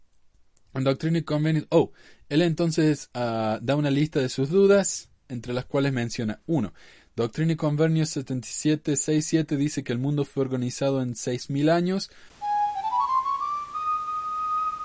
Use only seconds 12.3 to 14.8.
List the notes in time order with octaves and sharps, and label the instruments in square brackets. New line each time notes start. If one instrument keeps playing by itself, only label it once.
[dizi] G#5
G5
A5
B5
C#6
C6
C#6
D6
D#6
D#6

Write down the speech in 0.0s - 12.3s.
En Doctrina y Convenios. Oh, él entonces ah, da una lista de sus dudas, entre las cuales menciona 1. Doctrina y Convenios 7767 dice que el mundo fue organizado en 6.000 años,